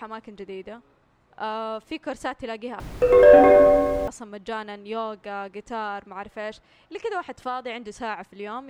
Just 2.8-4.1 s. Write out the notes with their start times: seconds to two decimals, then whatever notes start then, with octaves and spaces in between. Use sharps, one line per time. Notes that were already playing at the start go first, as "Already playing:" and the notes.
3.02 B4
3.12 G4
3.23 D5
3.33 C#4
3.44 G4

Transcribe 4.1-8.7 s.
أصلا مجانا يوغا جيتار ما أعرف إيش. اللي كذا واحد فاضي عنده ساعة في اليوم